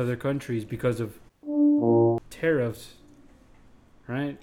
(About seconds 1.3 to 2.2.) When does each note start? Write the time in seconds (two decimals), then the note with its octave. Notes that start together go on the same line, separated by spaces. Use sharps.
1.46 D4
1.80 A#2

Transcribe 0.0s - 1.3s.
other countries because of